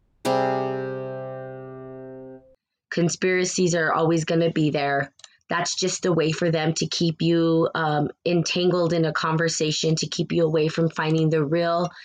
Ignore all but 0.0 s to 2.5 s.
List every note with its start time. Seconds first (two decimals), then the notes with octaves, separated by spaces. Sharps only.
0.25 C3 G3 G#4